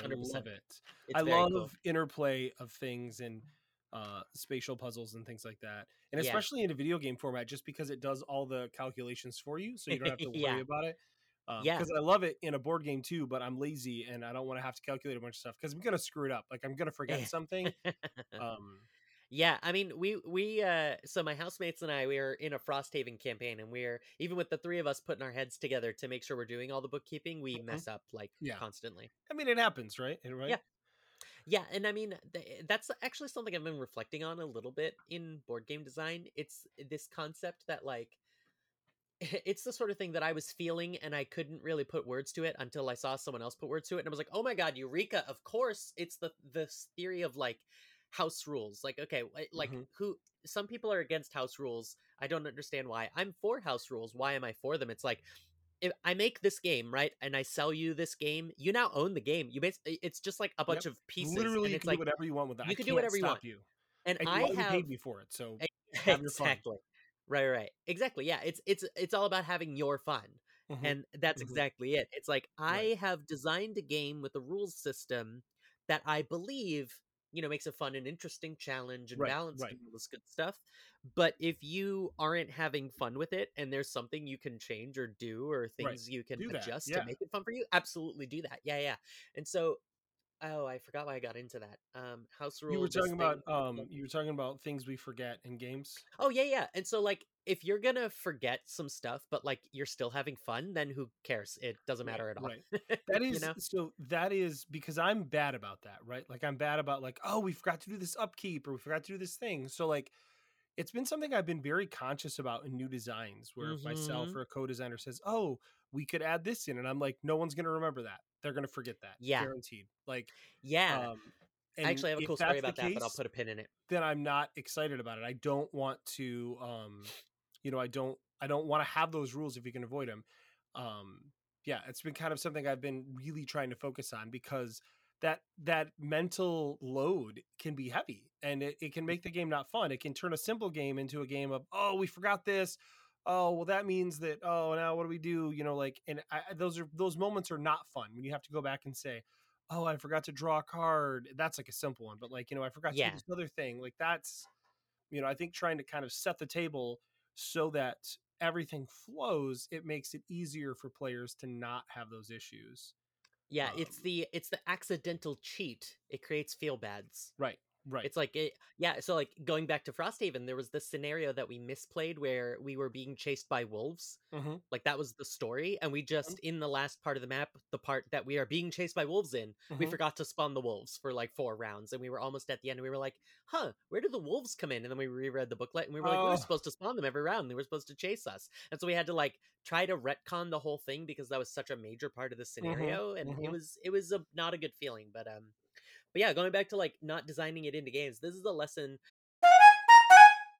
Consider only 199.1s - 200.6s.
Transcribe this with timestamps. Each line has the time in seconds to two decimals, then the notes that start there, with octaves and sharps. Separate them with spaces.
199.43 F5
199.51 F#5
199.59 G#5
199.88 A#5
200.10 F#5
200.17 G#5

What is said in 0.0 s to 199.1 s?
I 100%. love it. it's I love cool. interplay of things and uh spatial puzzles and things like that. And Yeah. especially in a video game format just because it does all the calculations for you so you don't have to worry about it. Um, Yeah. because I love it in a board game too, but I'm lazy and I don't want to have to calculate a bunch of stuff because I'm gonna screw it up. Like I'm gonna forget something. Um, yeah i mean we we uh so my housemates and i we are in a frosthaven campaign and we're even with the three of us putting our heads together to make sure we're doing all the bookkeeping we Mhm. mess up like Yeah. constantly I mean, it happens, right? Right? Yeah. Yeah, and I mean th- that's actually something I've been reflecting on a little bit in board game design. It's this concept that like it's the sort of thing that I was feeling and I couldn't really put words to it until I saw someone else put words to it and I was like, "Oh my god, eureka, of course, it's the this theory of like house rules. Like okay, like Mhm. who some people are against house rules. I don't understand why. I'm for house rules. Why am I for them? It's like if I make this game, right, and I sell you this game, you now own the game. You bas- it's just like a bunch of pieces, Literally, and you it's can like, do whatever you want with that. you I can do whatever you stop want. You. and And I you have paid me for it, so have your fun. exactly right, right, exactly. Yeah, it's it's it's all about having your fun, Mhm. and that's Mhm. exactly it. It's like I Right. have designed a game with a rules system that I believe you know makes a fun and interesting challenge and Right, balanced right. and all this good stuff. But if you aren't having fun with it, and there's something you can change or do, or things you can Do that, adjust yeah. to make it fun for you, absolutely do that. Yeah, yeah. And so. Oh, I forgot why I got into that. Um, house rules. you were talking about thing- um, you were talking about things we forget in games. Oh yeah, yeah. And so like if you're gonna forget some stuff, but like you're still having fun, then who cares? It doesn't Right, matter at all. Right. That is You know? so. That is because I'm bad about that, right? Like I'm bad about like, oh, we forgot to do this upkeep or we forgot to do this thing. So like, it's been something I've been very conscious about in new designs. Where if myself or a co-designer says, oh, we could add this in, and I'm like, no one's gonna remember that. They're gonna forget that. Yeah. guaranteed. Like, Yeah. um, I actually have a cool story about that, but I'll put a pin in it. then I'm not excited about it. I don't want to um you know, I don't I don't want to have those rules if you can avoid them. Um yeah, it's been kind of something I've been really trying to focus on because that that mental load can be heavy and it, it can mm. make the game not fun. It can turn a simple game into a game of, oh, we forgot this. Oh, well, that means that, oh, now what do we do? You know, like, and I, those are, those moments are not fun when you have to go back and say, oh, I forgot to draw a card. That's like a simple one, but like, you know, I forgot to Yeah. do this other thing. Like, that's, you know, I think trying to kind of set the table so that everything flows, it makes it easier for players to not have those issues. Yeah, it's Um, the it's the accidental cheat. It creates feel bads. Right. Right. It's like it, yeah, so like going back to Frosthaven, there was this scenario that we misplayed where we were being chased by wolves. Mhm. Like that was the story, and we Mm-hmm. just in the last part of the map, the part that we are being chased by wolves in, we Mhm. forgot to spawn the wolves for like four rounds, and we were almost at the end, and we were like, "Huh, where did the wolves come in?" And then we reread the booklet, and we were like, "We Oh. were supposed to spawn them every round. They were supposed to chase us," and so we had to like try to retcon the whole thing because that was such a major part of the scenario, and it mhm. was it was a, not a good feeling, but um but yeah, going back to like not designing it into games, this is a lesson.